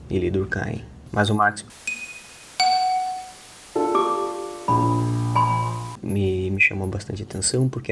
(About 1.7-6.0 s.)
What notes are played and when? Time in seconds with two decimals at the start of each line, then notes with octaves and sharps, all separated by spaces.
1.87 D#7
2.60 F#5
3.75 D4 F4 A4
3.95 G4 D6
4.68 A#1 B5
5.35 G#5 B5 C6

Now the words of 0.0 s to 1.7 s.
e li Durkheim. Mas o Marx